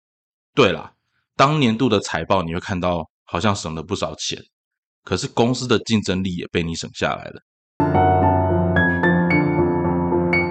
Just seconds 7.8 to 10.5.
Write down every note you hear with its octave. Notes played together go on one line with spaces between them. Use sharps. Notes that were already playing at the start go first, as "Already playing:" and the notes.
Already playing: F#2 D3 F3 A5
F#2 F#5
F#2 A5
F3
F2 G#6
F3 A6
D3 C#7
F2
F2
F3
C#7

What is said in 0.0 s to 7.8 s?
对了，当年度的财报你会看到。好像省了不少钱，可是公司的竞争力也被你省下来了，